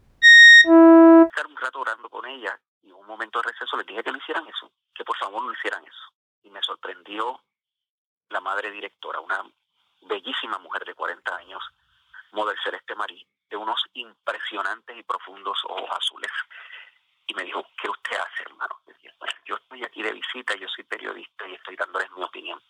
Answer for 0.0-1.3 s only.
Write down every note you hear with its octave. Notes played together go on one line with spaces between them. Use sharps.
A#6
E4